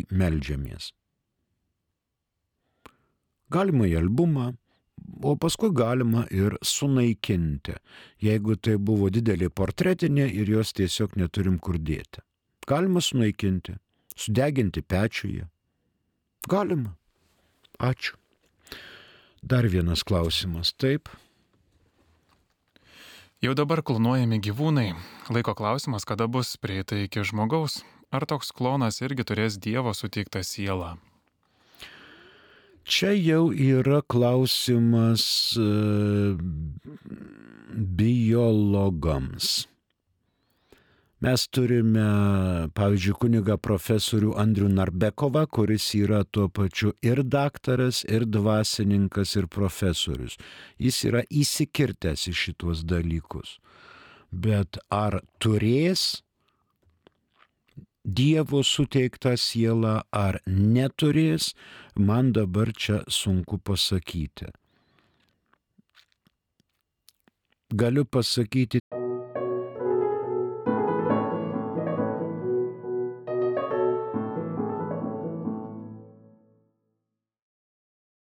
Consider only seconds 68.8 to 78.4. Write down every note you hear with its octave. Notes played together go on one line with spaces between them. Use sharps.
B2 D#5
B2 C#5
A4
B2 B4
G#4
A4
G#4
A4
B2 A4
A2 B4
G#4
E3 B4
A4
B4
A2 C#5
E3
A2
E3 D#5
C#5
A2 B4
E3
B2
B2
B2 D#5
D#5
C#5
B2 A4
A2
E3
A2 G#4
A4
E3 B4
C#5
A2
E3
A2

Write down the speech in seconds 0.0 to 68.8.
melžiamės. Galima į albumą, o paskui galima ir sunaikinti, jeigu tai buvo didelė portretinė ir jos tiesiog neturim kur dėti. Galima sunaikinti, sudeginti pečiuje. Galima. Ačiū. Dar vienas klausimas. Taip. Jau dabar klonuojami gyvūnai. Laiko klausimas, kada bus prieita iki žmogaus. Ar toks klonas irgi turės Dievo suteiktą sielą? Čia jau yra klausimas e, biologams. Mes turime, pavyzdžiui, kuniga profesorių Andrių Narbekovą, kuris yra tuo pačiu ir daktaras, ir dvasininkas, ir profesorius. Jis yra įsikirtęs į šituos dalykus. Bet ar turės Dievo suteiktą sielą ar neturės, man dabar čia sunku pasakyti. Galiu pasakyti